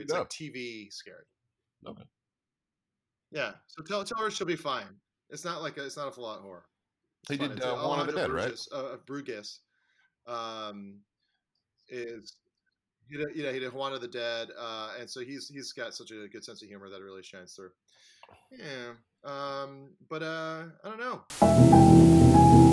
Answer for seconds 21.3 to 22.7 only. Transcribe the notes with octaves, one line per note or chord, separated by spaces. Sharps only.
E1 E5
E2 C3 E3
E1 G5
E2 C3 E3
E1
E2 C3 E3
E1 G#5
C3 E3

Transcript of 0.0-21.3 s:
It's it like. TV scary. Okay. Yeah, so tell tell her she'll be fine. It's not like a, it's not a full horror. It's He fun. did, uh, Juan of the Dead, right? Brugués- Uh, Brugués, um, is he did, yeah he did Juan of the Dead, uh, and so he's he's got such a good sense of humor that it really shines through. Yeah, um, but uh, I don't know.